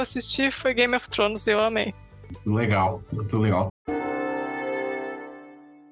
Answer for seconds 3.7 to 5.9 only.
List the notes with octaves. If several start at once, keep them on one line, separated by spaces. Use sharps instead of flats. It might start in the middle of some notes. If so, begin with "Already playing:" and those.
C2 C3 D4 A4 A#4 F#5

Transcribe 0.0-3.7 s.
assisti foi Game of Thrones e eu amei. Legal, muito legal.